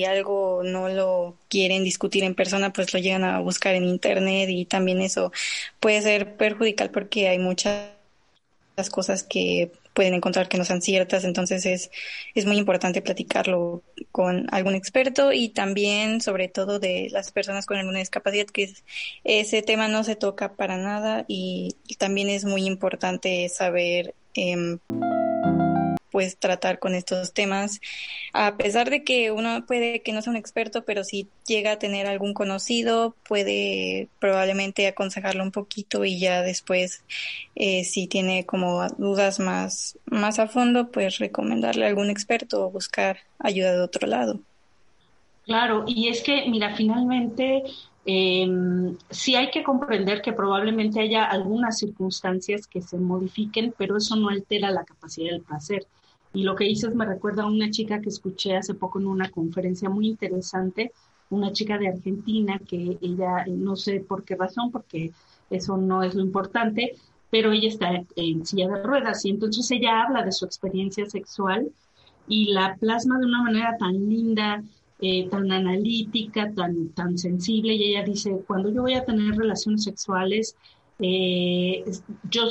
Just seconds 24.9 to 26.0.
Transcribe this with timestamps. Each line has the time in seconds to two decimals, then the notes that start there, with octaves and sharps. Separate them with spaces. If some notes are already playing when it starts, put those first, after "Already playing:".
Already playing: A#2 A3 C4 E4
25.02 F5
25.11 E5
25.43 F2 E3 G3 C4 E4 F5
25.60 F5
25.76 G5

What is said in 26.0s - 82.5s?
pues tratar con estos temas, a pesar de que uno puede que no sea un experto, pero si llega a tener algún conocido, puede probablemente aconsejarlo un poquito y ya después, eh, si tiene como dudas más, más a fondo, pues recomendarle a algún experto o buscar ayuda de otro lado. Claro, y es que, mira, finalmente eh, sí hay que comprender que probablemente haya algunas circunstancias que se modifiquen, pero eso no altera la capacidad del placer. Y lo que dices me recuerda a una chica que escuché hace poco en una conferencia muy interesante, una chica de Argentina que ella, no sé por qué razón, porque eso no es lo importante, pero ella está en silla de ruedas y entonces ella habla de su experiencia sexual y la plasma de una manera tan linda, eh, tan analítica, tan, tan sensible y ella dice, cuando yo voy a tener relaciones sexuales, eh, yo